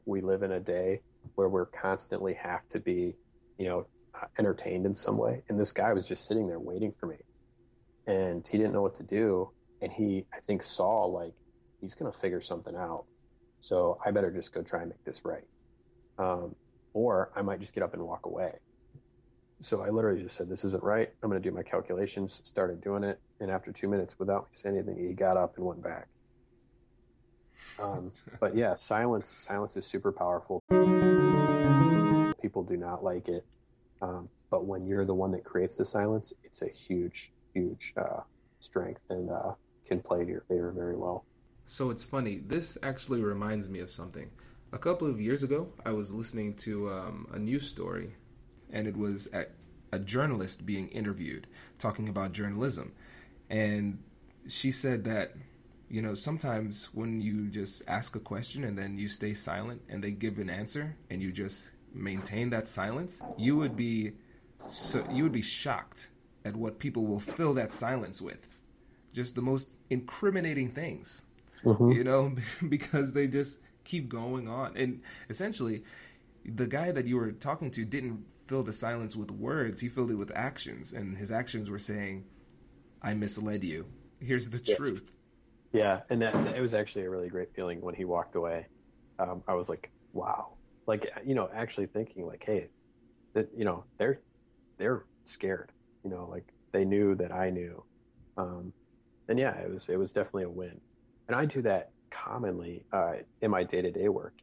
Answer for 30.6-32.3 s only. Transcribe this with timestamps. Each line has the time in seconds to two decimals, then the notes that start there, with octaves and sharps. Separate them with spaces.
30.71 F#3 D#4
30.86 F#3
31.02 F#3
31.18 D3
31.33 D3
31.48 D3
31.64 C#3
31.80 E3
31.96 G#3
32.11 D#3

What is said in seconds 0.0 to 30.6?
We live in a day where we're constantly have to be, you know, entertained in some way. And this guy was just sitting there waiting for me, and he didn't know what to do. And he, I think, saw like he's going to figure something out. So I better just go try and make this right, um, or I might just get up and walk away. So I literally just said, "This isn't right. I'm going to do my calculations." Started doing it, and after two minutes, without me saying anything, he got up and went back. Um, but yeah, silence. Silence is super powerful.